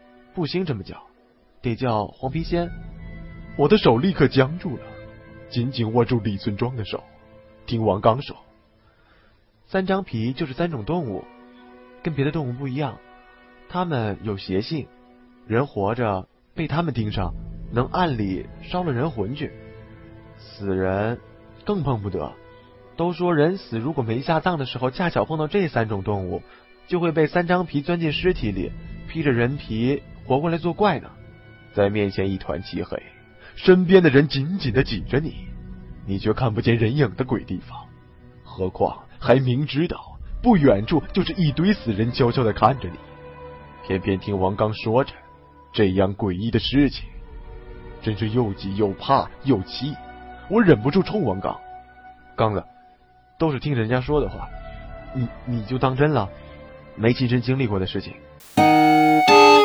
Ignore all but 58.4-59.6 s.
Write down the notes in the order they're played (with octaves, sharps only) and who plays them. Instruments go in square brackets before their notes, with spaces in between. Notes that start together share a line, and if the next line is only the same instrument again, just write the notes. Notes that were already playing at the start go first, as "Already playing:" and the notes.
[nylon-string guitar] D#3 D#4 [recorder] F#5
[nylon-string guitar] D4 [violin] G#4 [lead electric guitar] A5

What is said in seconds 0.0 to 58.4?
不兴这么叫，得叫黄皮仙。”我的手立刻僵住了，紧紧握住李存庄的手。听王刚说：“三张皮就是三种动物，跟别的动物不一样，它们有邪性，人活着。”被他们盯上，能暗里烧了人魂去。死人更碰不得。都说人死如果没下葬的时候，恰巧碰到这三种动物，就会被三张皮钻进尸体里，披着人皮活过来作怪呢。在面前一团漆黑，身边的人紧紧的挤着你，你却看不见人影的鬼地方。何况还明知道不远处就是一堆死人悄悄的看着你，偏偏听王刚说着。这样诡异的事情，真是又急又怕又气。我忍不住冲王刚：“刚子，都是听人家说的话，你你就当真了？没亲身经历过的事情，